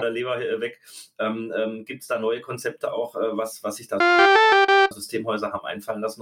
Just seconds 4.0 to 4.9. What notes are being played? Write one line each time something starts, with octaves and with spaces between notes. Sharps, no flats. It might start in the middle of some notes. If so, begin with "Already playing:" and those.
Already playing: F4
G4
A4
G4
G4